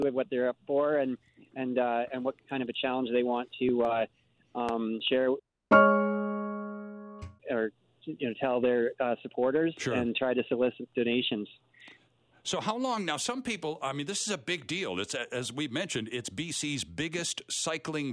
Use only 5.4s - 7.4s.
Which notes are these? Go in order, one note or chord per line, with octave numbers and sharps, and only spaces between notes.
G#3 C#5 D#5 C#6 F6